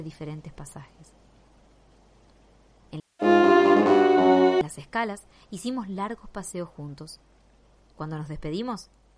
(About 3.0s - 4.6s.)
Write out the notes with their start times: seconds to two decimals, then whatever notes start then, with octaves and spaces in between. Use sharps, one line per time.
3.21 G#2 F4
3.43 G2
3.65 G2
3.76 G#2
3.86 G2 F#4
4.17 F#2